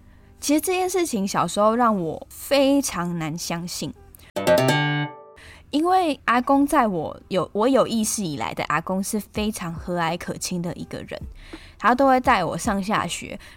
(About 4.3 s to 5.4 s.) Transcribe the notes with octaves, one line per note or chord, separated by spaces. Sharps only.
G2
F2
C3
D3